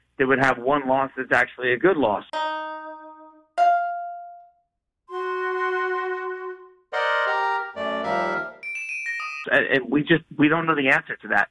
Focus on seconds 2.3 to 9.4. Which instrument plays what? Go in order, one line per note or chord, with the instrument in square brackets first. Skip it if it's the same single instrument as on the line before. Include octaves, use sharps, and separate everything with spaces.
[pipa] D#4
F5
[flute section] F#4 C6
[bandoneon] A#4 C5 D5 D#5 F#5 C6
G4 A#4 A#5
F#2 A3 D5
D#2 F3 G3 A#4 E5 F5
[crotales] D7
E7
D#7
A#6
D#6